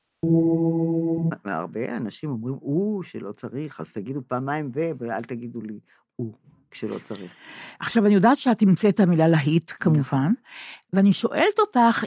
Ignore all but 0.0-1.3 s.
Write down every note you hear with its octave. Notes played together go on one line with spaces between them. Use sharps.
E3